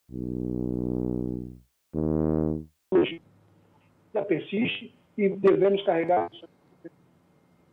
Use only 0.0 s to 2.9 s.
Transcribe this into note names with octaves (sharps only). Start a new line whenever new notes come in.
B1
D#2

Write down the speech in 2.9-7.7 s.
logístico persiste e devemos carregar